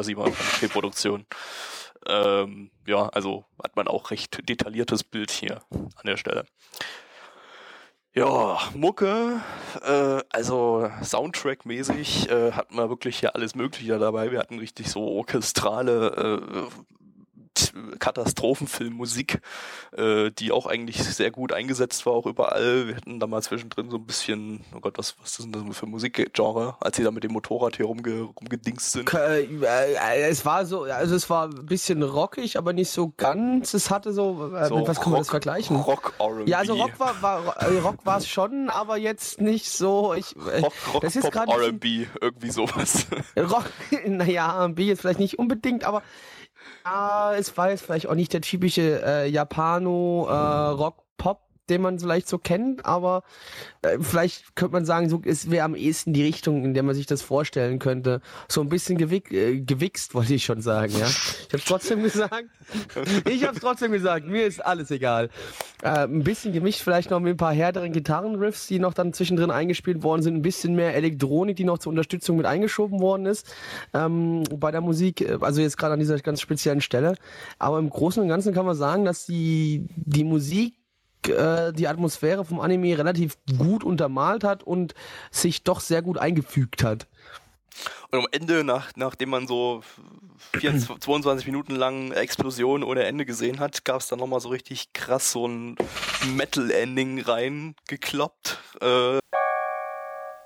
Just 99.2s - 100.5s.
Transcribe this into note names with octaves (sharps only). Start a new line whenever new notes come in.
C#5 D#5 F#5 G5 C#6 D6